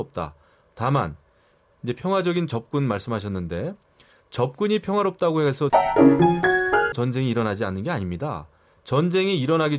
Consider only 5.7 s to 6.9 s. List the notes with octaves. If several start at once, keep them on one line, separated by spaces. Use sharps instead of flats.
E5 F#5 G5 A5 A#5
C#3 C#4 D4 E4 G#4 A#4
F3 G#5
F#4 G#6
G#4 A#4 G#5 F6 F#6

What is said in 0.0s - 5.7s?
없다. 다만 이제 평화적인 접근 말씀하셨는데 접근이 평화롭다고 해서